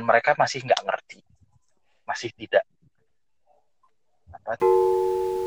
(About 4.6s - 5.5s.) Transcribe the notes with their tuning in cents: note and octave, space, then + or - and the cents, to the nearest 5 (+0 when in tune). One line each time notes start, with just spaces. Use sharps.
F#4 +10 A#4 +0 A5 -20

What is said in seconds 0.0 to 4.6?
mereka masih nggak ngerti. Masih tidak apa